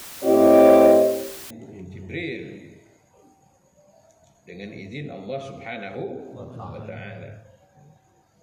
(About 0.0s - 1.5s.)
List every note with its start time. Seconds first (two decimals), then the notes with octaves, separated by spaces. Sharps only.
0.24 A2 C4 E4 G4 C#5 D#5